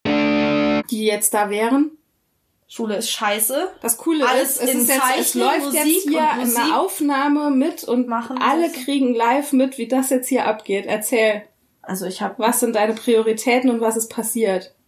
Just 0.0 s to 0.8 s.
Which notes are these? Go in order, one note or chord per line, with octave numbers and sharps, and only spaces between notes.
A3 D4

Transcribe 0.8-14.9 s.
die jetzt da wären? Schule ist scheiße. Das Coole Alles ist, es, ist jetzt, es Zeichnen, läuft Musik jetzt hier eine Aufnahme mit und machen alle das. kriegen live mit, wie das jetzt hier abgeht. Erzähl, Also ich habe, was sind deine Prioritäten und was ist passiert?